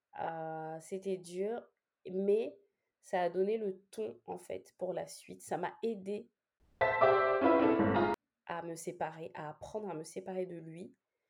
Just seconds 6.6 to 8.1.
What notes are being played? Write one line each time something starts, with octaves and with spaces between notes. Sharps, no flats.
C5 E5 A5 B6
G4 C5 D5 E5 D6 E6
C#4 E4 F4 B4 E5
C4 D4 E4 A4
G1 G#2
F4 G#4 A#5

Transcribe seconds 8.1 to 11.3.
à me séparer, à apprendre à me séparer de lui